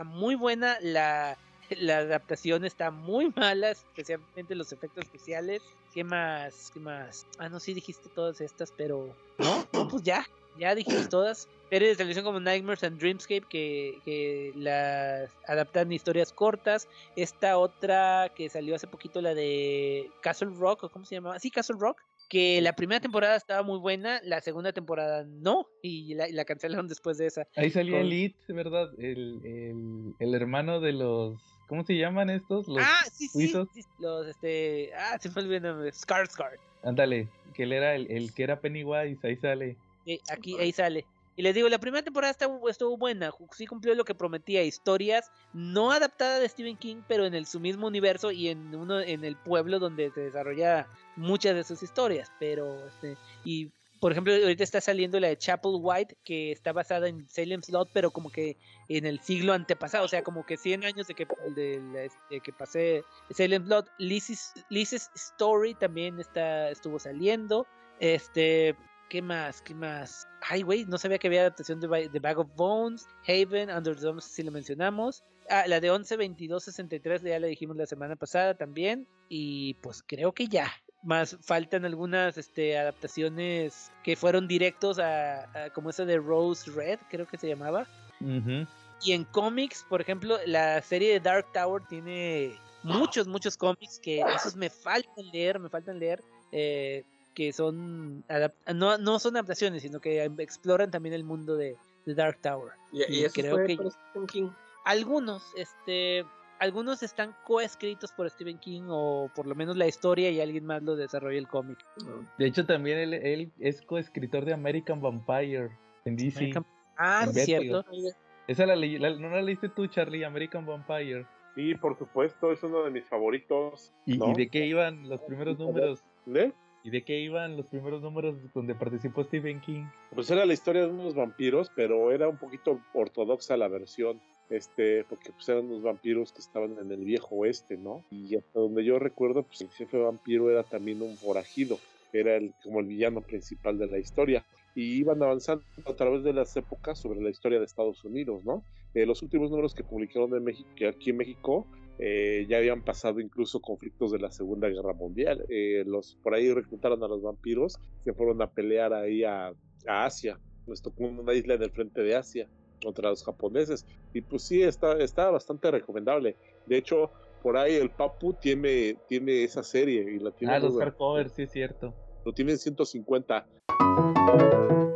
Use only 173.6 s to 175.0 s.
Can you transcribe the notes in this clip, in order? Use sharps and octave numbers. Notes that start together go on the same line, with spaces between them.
C#6
F#2 B5 D#6
E3
F#2 A5 C#6
B4 D#5
C#3 E3
A4 C#5
A2 B4
E3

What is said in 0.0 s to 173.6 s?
muy buena, la, la adaptación está muy mala, especialmente los efectos especiales. ¿Qué más? ¿Qué más? Ah, no, sí dijiste todas estas, pero no, no, pues ya, ya dijimos todas. Series de televisión como Nightmares and Dreamscape que, que las adaptan historias cortas. Esta otra que salió hace poquito, la de Castle Rock, ¿o cómo se llamaba? Sí, Castle Rock. Que la primera temporada estaba muy buena, la segunda temporada no, y la, y la cancelaron después de esa. Ahí salía Elite, ¿verdad? El, el, el hermano de los. ¿Cómo se llaman estos? Los ah, sí, sí, suizos. sí, Los, este. Ah, se me olvidó el nombre. Skarsgård. Ándale, que él era el, el que era Pennywise, ahí sale. Sí, aquí, ahí sale. Y les digo, la primera temporada estuvo, estuvo buena, sí cumplió lo que prometía, historias no adaptadas de Stephen King, pero en el, su mismo universo y en uno en el pueblo donde se desarrolla muchas de sus historias, pero este, y por ejemplo, ahorita está saliendo la de Chapel White, que está basada en Salem Slot, pero como que en el siglo antepasado, o sea, como que 100 años de que, de, de que pasé Salem Slot. Lizzie's, Lizzie's Story también está, estuvo saliendo. Este, ¿Qué más? ¿Qué más? Ay, güey, no sabía que había adaptación de The Bag of Bones, Haven, Under the Dome, si lo mencionamos. Ah, la de 11, 22, 63, ya la dijimos la semana pasada también. Y pues creo que ya. Más faltan algunas este, adaptaciones que fueron directos a, como esa de Rose Red, creo que se llamaba. Y en cómics, por ejemplo, la serie de Dark Tower tiene muchos, muchos cómics que esos me faltan leer, me faltan leer. Eh, que son no, no son adaptaciones, sino que exploran también el mundo de, Dark Tower. Y, creo que algunos, este, algunos están coescritos por Stephen King o por lo menos la historia y alguien más lo desarrolla el cómic. De hecho, también él, es coescritor de American Vampire en DC. Ah, sí, cierto. Esa la, ¿No la leíste tú, Charlie? American Vampire. Sí, por supuesto, es uno de mis favoritos. ¿Y, de qué iban los primeros números? ¿De? ¿Y de qué iban los primeros números donde participó Stephen King? Pues era la historia de unos vampiros, pero era un poquito ortodoxa la versión, este, porque pues eran unos vampiros que estaban en el viejo oeste, ¿no? Y hasta donde yo recuerdo, pues el jefe vampiro era también un forajido, era el, como el villano principal de la historia. Y iban avanzando a través de las épocas sobre la historia de Estados Unidos, ¿no? Eh, los últimos números que publicaron de México, aquí en México, eh, ya habían pasado incluso conflictos de la Segunda Guerra Mundial. Eh, los por ahí reclutaron a los vampiros, se fueron a pelear ahí a, Asia. Les tocó una isla en el frente de Asia contra los japoneses. Y pues sí, está, está bastante recomendable. De hecho, por ahí el Papu tiene, tiene esa serie y la tiene. Ah, los hardcover, sí es cierto. Lo tienen 150.